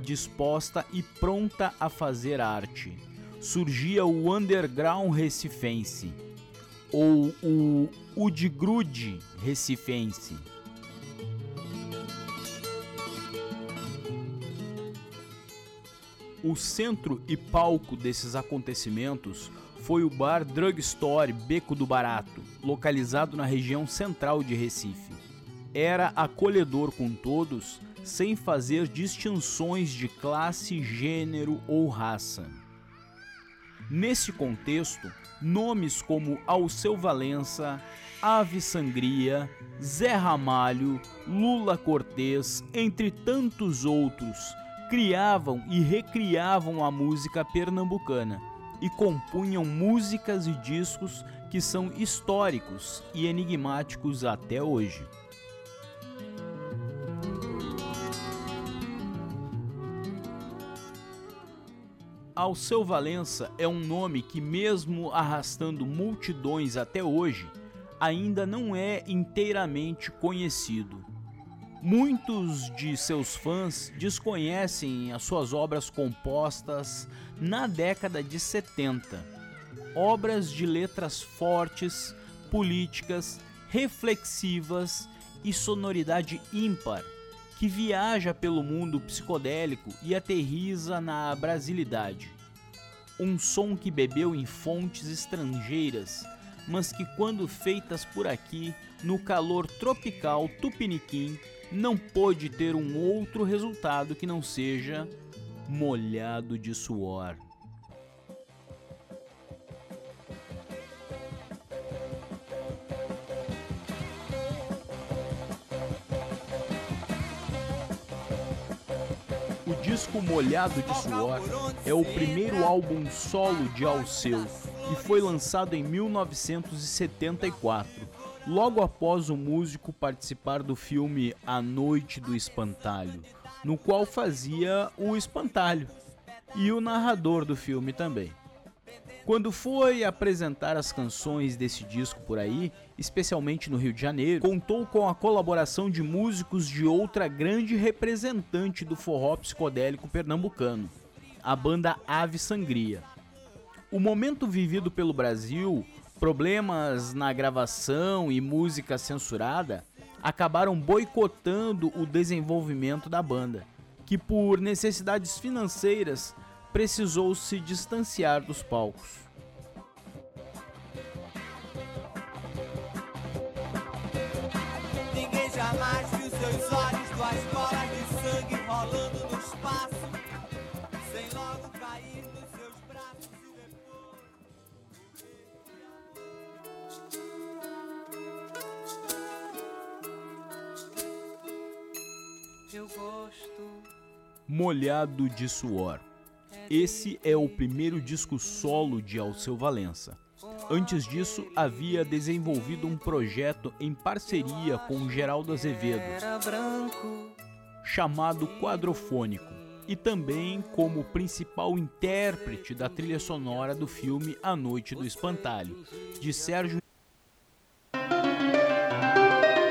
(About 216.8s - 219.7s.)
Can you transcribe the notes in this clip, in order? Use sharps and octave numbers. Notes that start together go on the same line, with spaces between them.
C4
F4
C#4
C#4
D5
C4
B2
C4
G4
C5
D#5
F4